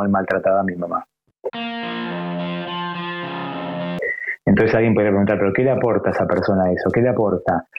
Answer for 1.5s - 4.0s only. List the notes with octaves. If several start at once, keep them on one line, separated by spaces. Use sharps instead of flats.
A#3
F3
F2
F3
F3
F3
C#3
F2
F3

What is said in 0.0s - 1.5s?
él maltrataba a mi mamá.